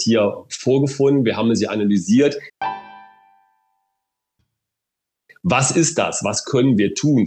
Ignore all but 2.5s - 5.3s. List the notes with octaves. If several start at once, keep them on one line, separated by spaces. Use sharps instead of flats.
G5 A5 B5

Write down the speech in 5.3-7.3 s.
Was ist das? Was können wir tun?